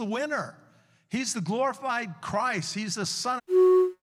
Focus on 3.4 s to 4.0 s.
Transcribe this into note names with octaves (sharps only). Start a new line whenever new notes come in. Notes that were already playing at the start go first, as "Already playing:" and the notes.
F#4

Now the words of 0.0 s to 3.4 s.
winner. He's the glorified Christ. He's the Son